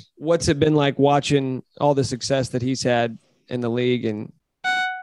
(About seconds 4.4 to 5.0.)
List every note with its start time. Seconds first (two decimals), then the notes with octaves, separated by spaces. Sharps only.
4.65 F#5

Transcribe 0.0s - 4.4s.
What's it been like watching all the success that he's had in the league and